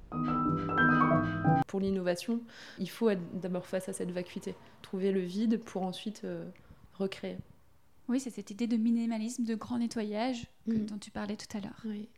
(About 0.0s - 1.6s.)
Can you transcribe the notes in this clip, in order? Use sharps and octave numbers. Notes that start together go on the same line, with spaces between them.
E2 D#3 D#6
E6
G2 E3
E6
E2 D#3 G6
D#6
C#6
G#2 E3 E5
C#3 E3 G5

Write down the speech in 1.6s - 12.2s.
Pour l'innovation, il faut être d'abord face à cette vacuité, trouver le vide pour ensuite euh, recréer. Oui, c'est cette idée de minimalisme, de grand nettoyage mm. dont tu parlais tout à l'heure. Oui.